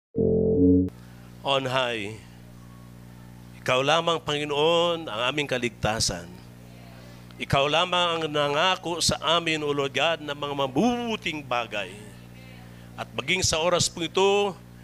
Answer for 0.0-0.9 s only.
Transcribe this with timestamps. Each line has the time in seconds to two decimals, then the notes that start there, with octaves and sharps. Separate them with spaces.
0.16 F1 A4
0.56 F#2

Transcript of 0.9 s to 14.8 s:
on high. Ikaw lamang, Panginoon, ang aming kaligtasan. Ikaw lamang ang nangako sa amin, O Lord God, ng mga mabubuting bagay. At maging sa oras po ito,